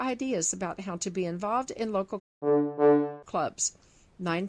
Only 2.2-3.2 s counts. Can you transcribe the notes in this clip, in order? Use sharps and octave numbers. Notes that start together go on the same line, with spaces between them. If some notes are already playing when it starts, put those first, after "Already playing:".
D3
D3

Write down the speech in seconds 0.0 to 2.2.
ideas about how to be involved in local